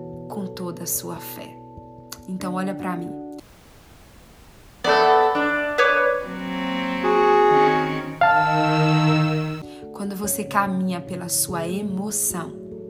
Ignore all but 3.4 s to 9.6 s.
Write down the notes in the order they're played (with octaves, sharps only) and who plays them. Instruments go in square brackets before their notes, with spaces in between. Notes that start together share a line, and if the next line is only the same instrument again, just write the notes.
[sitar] B3 A4 [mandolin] D5 E5 G6
[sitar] D4
[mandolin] B4 C#5 D6
[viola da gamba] F#3 A#3 C4
[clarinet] F#4 [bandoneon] G#4
[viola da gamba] D#3 C4 C#4
[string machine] D#3 E6 [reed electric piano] F5 A5